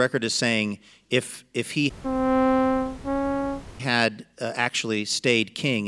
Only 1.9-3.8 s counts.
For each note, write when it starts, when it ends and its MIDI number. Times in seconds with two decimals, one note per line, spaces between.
2.05 2.96 60
3.06 3.58 61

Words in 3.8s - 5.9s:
had uh, actually stayed king